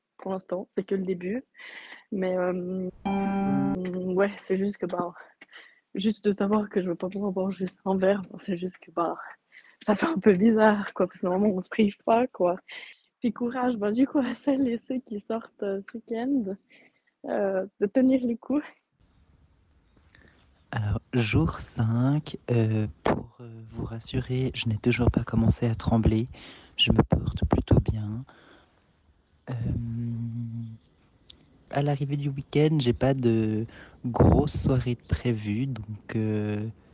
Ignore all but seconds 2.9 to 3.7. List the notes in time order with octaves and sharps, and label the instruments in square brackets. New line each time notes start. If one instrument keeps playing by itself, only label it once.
[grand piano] G3 G5
G3
C#3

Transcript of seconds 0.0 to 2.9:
pour l'instant. C'est que le début. Mais euh,